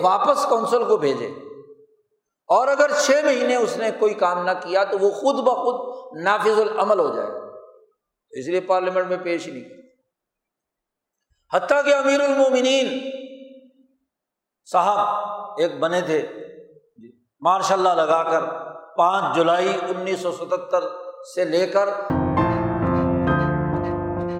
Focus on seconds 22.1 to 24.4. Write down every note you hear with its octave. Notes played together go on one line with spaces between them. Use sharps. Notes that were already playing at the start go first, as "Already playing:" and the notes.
Already playing: G1 F2 C3 D#3 G5 A#5
A#1 A2 F3 A5 C6
G1 F2 C3 F3
D2 D3 F3 D#6 G6
G1 G2 F3
F3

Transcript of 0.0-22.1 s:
واپس کونسل کو بھیجے۔ اور اگر چھ مہینے اس نے کوئی کام نہ کیا تو وہ خود بخود نافذ العمل ہو جائے۔ اس لیے پارلیمنٹ میں پیش نہیں کیا حتیٰ کہ امیر المومنین صاحب ایک بنے تھے۔ جی، ماشاء اللہ لگا کر پانچ جولائی انیس سو ستہتر سے لے کر